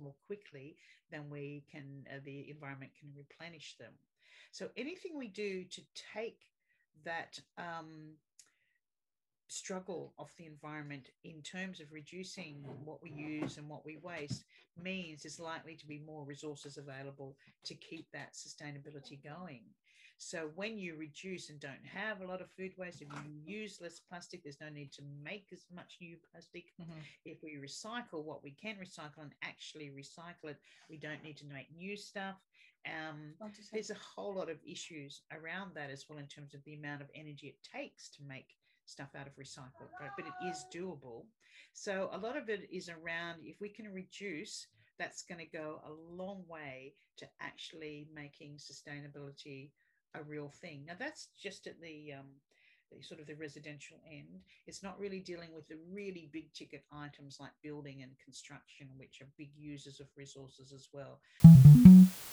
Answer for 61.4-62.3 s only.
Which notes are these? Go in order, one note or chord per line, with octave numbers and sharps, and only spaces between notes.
E3
C3
D3
B3
F#3